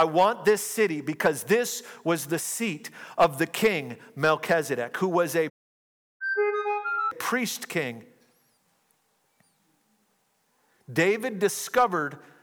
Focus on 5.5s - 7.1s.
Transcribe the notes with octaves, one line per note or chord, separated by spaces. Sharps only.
G6
G#4
D#6
G#5
F6
E6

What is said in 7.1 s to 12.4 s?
priest king. David discovered